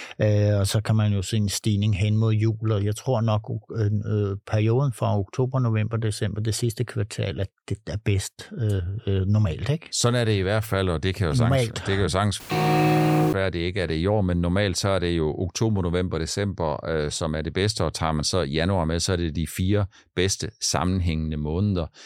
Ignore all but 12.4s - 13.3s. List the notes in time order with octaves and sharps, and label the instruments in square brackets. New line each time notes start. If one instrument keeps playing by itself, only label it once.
[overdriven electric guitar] D#3 F#4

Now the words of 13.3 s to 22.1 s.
være, at det ikke er det i år, men normalt så er det jo oktober, november, december, øh, som er det bedste, og tager man så januar med, så er det de fire bedste sammenhængende måneder.